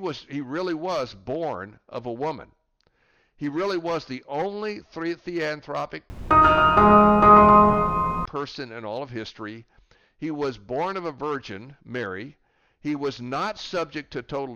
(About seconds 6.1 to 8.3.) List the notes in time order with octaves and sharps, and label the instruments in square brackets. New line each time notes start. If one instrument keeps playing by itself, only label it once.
[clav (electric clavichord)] D#4 [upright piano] D#6
[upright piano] F6
D#6
[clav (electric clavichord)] G#3 [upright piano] D#6
[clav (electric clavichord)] G#3 [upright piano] D#6
[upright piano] C6
D#6